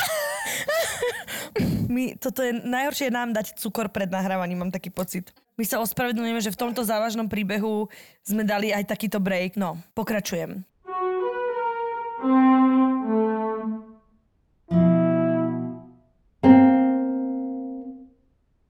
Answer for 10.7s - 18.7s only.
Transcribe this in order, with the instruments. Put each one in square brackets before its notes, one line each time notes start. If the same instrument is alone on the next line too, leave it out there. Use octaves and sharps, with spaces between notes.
[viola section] F#4
B4
A#4
C4
A3
[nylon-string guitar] B2 F3 [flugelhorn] E4
[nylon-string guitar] A#3 C4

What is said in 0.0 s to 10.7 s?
My, toto je najhoršie nám dať cukor pred nahrávaním, mám taký pocit. My sa ospravedlňujeme, že v tomto závažnom príbehu sme dali aj takýto break. No, pokračujem.